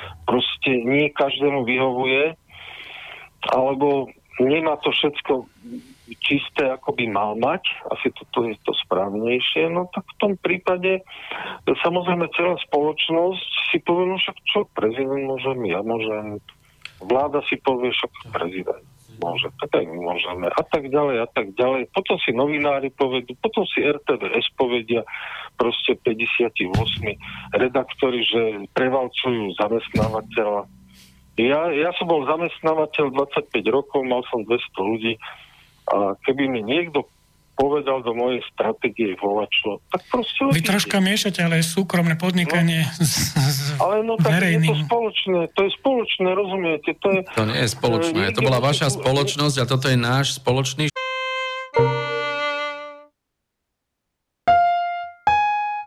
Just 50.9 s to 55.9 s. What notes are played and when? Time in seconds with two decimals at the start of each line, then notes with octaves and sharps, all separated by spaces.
50.96 C5
51.74 C3 D4 A#4 C7
54.48 F5
55.27 G#5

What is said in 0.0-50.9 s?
proste nie každému vyhovuje, alebo nemá to všetko čisté, ako by mal mať, asi toto je to správnejšie, no tak v tom prípade samozrejme celá spoločnosť si povie, no však čo, prezident môžem, ja môžem, vláda si povie, však prezident môže, tak môžeme a tak ďalej a tak ďalej. Potom si novinári povedú, potom si RTVS povedia proste 58 redaktori, že prevalcujú zamestnávateľa. Ja, ja som bol zamestnávateľ 25 rokov, mal som 200 ľudí a keby mi niekto povedal do mojej stratégie volačo, tak proste... Vy troška miešate, ale je súkromné podnikanie no, s, s Ale no tak verejným. je to spoločné, to je spoločné, rozumiete? To, je, to nie je spoločné, to bola vaša spoločnosť a toto je náš spoločný